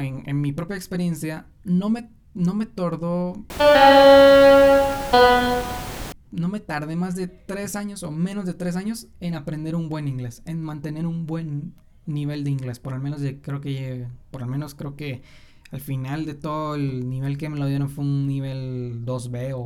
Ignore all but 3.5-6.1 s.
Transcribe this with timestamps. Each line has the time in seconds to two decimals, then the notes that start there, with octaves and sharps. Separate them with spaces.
3.60 D4
3.75 C#4
5.13 B3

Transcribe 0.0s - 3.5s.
En, mi propia experiencia, no me, no me tardó,